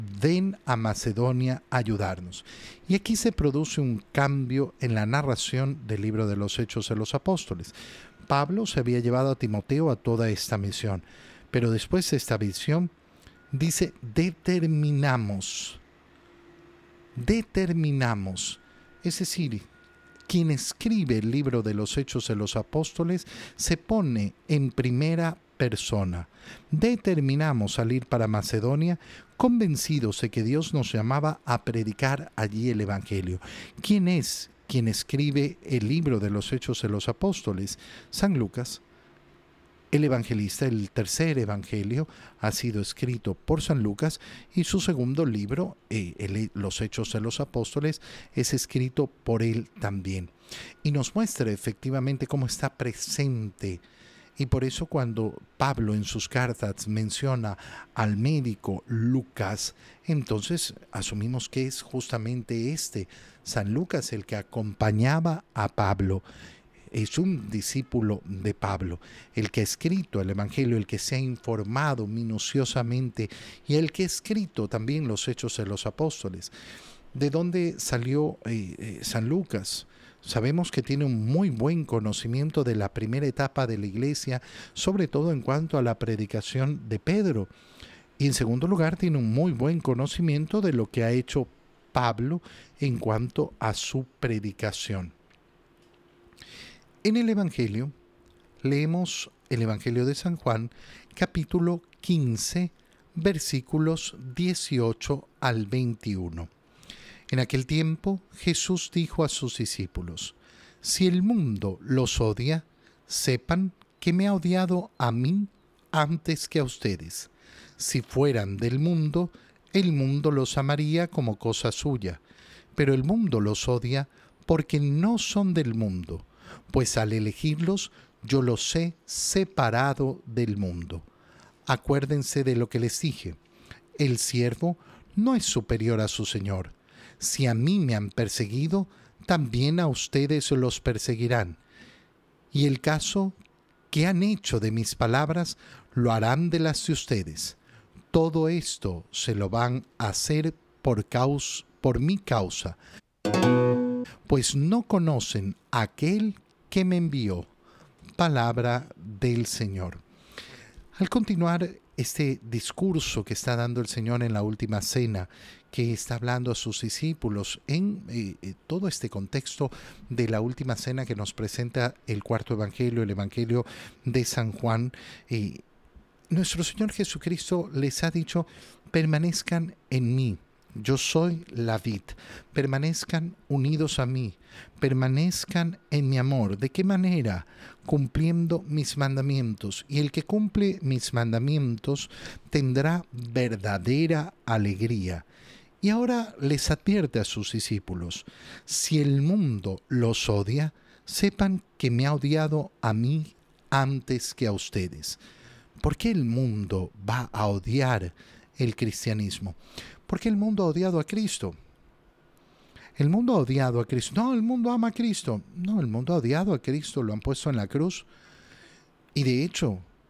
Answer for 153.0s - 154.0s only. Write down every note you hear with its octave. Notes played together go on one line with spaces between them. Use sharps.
G#2
F#3
B2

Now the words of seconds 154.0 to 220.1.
pues no conocen a aquel que me envió. Palabra del Señor. Al continuar este discurso que está dando el Señor en la última cena, que está hablando a sus discípulos en eh, eh, todo este contexto de la última cena que nos presenta el cuarto Evangelio, el Evangelio de San Juan, eh, nuestro Señor Jesucristo les ha dicho, permanezcan en mí yo soy la vid. Permanezcan unidos a mí, permanezcan en mi amor. ¿De qué manera? Cumpliendo mis mandamientos. Y el que cumple mis mandamientos tendrá verdadera alegría. Y ahora les advierte a sus discípulos, si el mundo los odia, sepan que me ha odiado a mí antes que a ustedes. ¿Por qué el mundo va a odiar el cristianismo? Porque el mundo ha odiado a Cristo. El mundo ha odiado a Cristo. No, el mundo ama a Cristo. No, el mundo ha odiado a Cristo, lo han puesto en la cruz. Y de hecho,